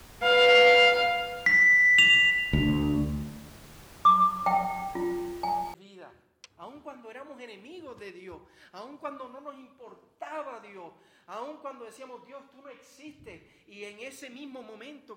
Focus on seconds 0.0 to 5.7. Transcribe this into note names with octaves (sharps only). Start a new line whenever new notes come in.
B4 F5
B6
F7
D2
D6
G5
F4
G#5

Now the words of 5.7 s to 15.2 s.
vida aun cuando éramos enemigos de Dios, aun cuando no nos importaba Dios, aun cuando decíamos, Dios, tú no existes, y en ese mismo momento,